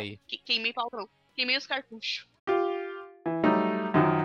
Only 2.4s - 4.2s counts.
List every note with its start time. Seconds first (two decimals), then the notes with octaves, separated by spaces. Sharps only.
2.47 F4 G4
3.26 E3
3.44 F#3 G3 A3 D#4
3.94 F#2 D#3 F3 F#3